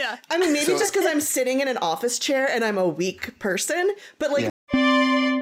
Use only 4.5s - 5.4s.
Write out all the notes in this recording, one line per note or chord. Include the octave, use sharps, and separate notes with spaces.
C4 D5 C6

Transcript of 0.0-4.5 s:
Yeah. I mean, maybe So- just because I'm sitting in an office chair and I'm a weak person, but like Yeah.